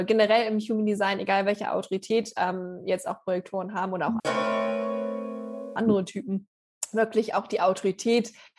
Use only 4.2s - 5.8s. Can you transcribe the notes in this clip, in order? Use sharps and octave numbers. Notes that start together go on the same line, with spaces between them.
A3 A#3 C4 A#4 B4 C#5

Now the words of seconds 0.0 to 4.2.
Generell im Human Design, egal welche Autorität ähm, jetzt auch Projektoren haben oder auch mhm.